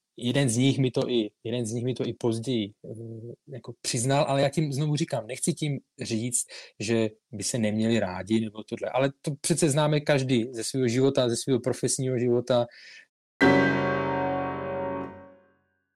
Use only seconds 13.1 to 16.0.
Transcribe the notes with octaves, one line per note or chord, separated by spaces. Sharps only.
F#1 F#3 G3 C#4 G6 B6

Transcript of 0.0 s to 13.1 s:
jeden z nich mi to i, jeden z nich mi to i později jako přiznal, ale já tím znovu říkám, nechci tím říct, že by se neměli rádi nebo tohle, ale to přece známe každý ze svého života, ze svého profesního života,